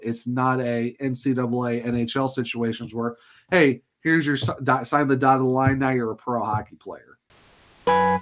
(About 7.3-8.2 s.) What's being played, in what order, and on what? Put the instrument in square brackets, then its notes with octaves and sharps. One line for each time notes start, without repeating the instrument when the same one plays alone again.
[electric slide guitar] F#2 G#5 [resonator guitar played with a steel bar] B4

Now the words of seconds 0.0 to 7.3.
It's not a NCAA NHL situations where, hey, here's your sign the dotted line. Now you're a pro hockey player.